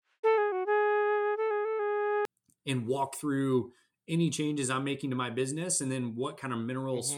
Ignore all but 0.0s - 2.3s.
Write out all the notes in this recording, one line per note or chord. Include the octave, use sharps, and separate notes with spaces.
A4
G#4
F#4
G#4
A4
G#4
A4
G#4